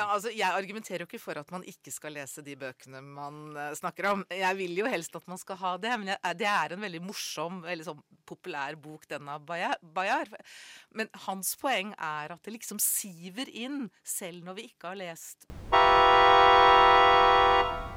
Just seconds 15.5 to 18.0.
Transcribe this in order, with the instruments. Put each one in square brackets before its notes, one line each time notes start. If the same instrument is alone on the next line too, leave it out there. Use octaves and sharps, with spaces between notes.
[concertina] F4 G4 B4 E5 A#5 C#6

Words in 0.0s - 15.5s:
Ja, altså, Jeg argumenterer jo ikke for at man ikke skal lese de bøkene man uh, snakker om. Jeg vil jo helst at man skal ha det, men jeg, eh, det er en veldig morsom, veldig sånn populær bok, den av Bayar. Men hans poeng er at det liksom siver inn, selv når vi ikke har lest